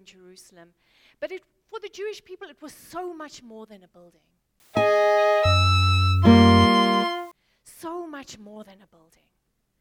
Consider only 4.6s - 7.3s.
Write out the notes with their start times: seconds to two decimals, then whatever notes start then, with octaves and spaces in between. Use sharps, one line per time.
4.77 G#4 D#5 G#5
5.45 F#2 E6
6.25 G3 A#3 F4 C6